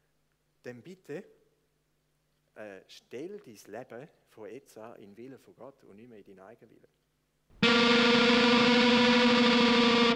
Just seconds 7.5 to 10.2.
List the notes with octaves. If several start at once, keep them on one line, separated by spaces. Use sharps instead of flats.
A#3 B3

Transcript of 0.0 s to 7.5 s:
dann bitte äh, stell dein Leben von jetzt an in den Willen von Gott und nicht mehr in deinen eigenen Willen.